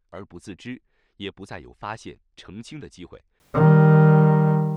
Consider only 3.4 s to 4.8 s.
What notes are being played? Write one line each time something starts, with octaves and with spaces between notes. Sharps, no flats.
D#3 G3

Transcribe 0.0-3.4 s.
而不自知，也不再有发现澄清的机会。